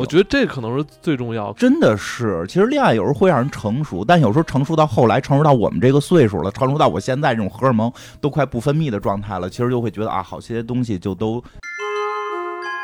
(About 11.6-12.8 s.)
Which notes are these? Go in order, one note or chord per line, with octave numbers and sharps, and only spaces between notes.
F6 A6 C7
G#4 C6 E7
C6 F6
F4
G#5 C6 G#6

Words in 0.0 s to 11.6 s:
我觉得这可能是最重要的。真的是，其实恋爱有时候会让人成熟，但有时候成熟到后来，成熟到我们这个岁数了，成熟到我现在这种荷尔蒙都快不分泌的状态了，其实就会觉得啊，好些东西就都